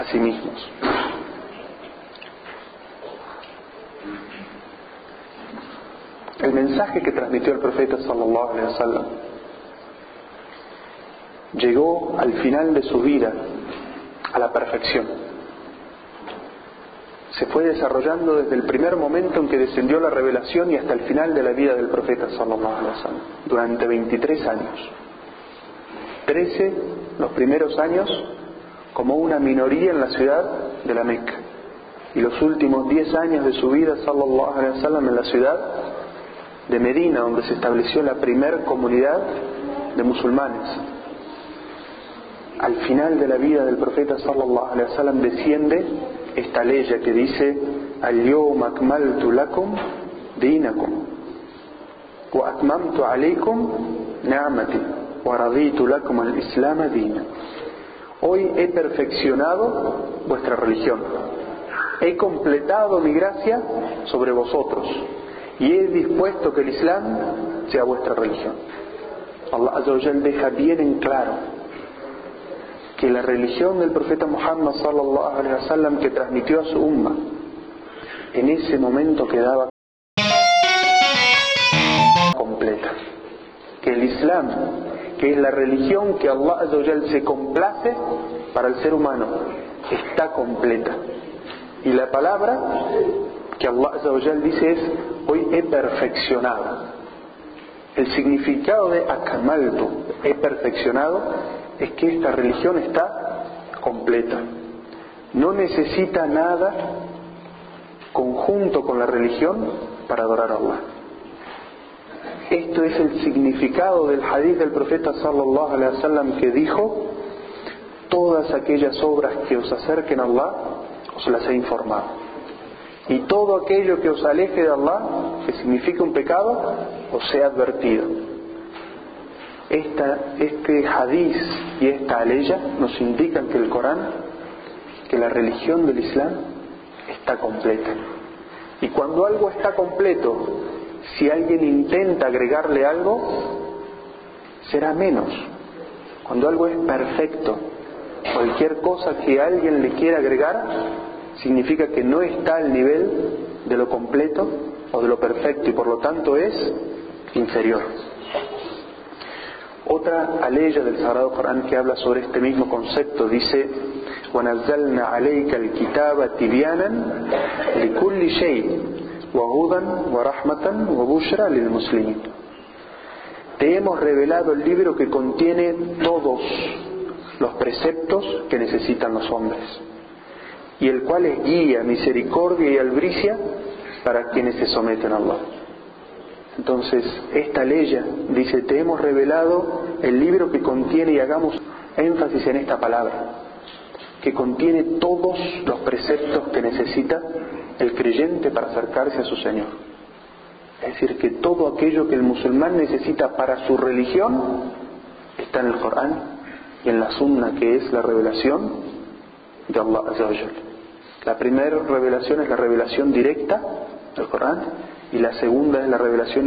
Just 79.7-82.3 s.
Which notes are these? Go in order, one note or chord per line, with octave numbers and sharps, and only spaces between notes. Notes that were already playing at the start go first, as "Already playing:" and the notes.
G#3
F5
F#4
F#5
C#4
B3
C#5
B4
D#2
A5
F3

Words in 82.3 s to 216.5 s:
completa. Que el Islam, que es la religión que Allah se complace para el ser humano, está completa. Y la palabra que Allah dice es hoy he perfeccionado el significado de akamaltu, he perfeccionado, es que esta religión está completa. No necesita nada conjunto con la religión para adorar a Allah. Esto es el significado del hadith del profeta sallallahu alaihi wasallam que dijo: Todas aquellas obras que os acerquen a Allah os las he informado y todo aquello que os aleje de Allah, que significa un pecado, os sea advertido. este hadiz y esta aleya nos indican que el Corán, que la religión del Islam está completa. Y cuando algo está completo, si alguien intenta agregarle algo, será menos. Cuando algo es perfecto, cualquier cosa que alguien le quiera agregar, significa que no está al nivel de lo completo o de lo perfecto y por lo tanto es inferior. Otra aleya del Sagrado Corán que habla sobre este mismo concepto dice وَنَزَّلْنَا عَلَيْكَ الْكِتَابَ تِبْيَانًا لِكُلِّ شَيْءٍ وَهُدًى وَرَحْمَةً وَبُشْرًا لِلْمُسْلِمِينَ Te hemos revelado el libro que contiene todos los preceptos que necesitan los hombres y el cual es guía, misericordia y albricia para quienes se someten a Allah. Entonces, esta ley dice, te hemos revelado el libro que contiene, y hagamos énfasis en esta palabra, que contiene todos los preceptos que necesita el creyente para acercarse a su Señor. Es decir, que todo aquello que el musulmán necesita para su religión está en el Corán y en la sunna que es la revelación de Allah La primera revelación es la revelación directa del Corán y la segunda es la revelación